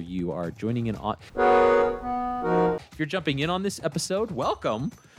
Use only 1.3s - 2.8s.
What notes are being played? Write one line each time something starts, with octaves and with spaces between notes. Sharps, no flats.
B3 F#4 G#4 A#4 B4 C#5
B3
F3 D#4 F#4 A#4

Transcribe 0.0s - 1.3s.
you are joining in on,